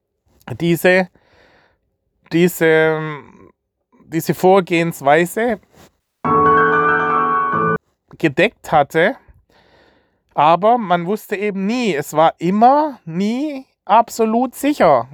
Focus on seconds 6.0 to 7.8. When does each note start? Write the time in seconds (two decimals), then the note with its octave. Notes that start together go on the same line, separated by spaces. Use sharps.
6.25 E2 D3 C#6 E6
6.46 F#6
6.57 E6 G6
6.72 D6 F#6
6.88 E6 G6
6.99 D6 F#6
7.10 C#6 E6
7.52 A2 E3 D6 F#6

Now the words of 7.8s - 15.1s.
gedeckt hatte. Aber man wusste eben nie, es war immer nie absolut sicher.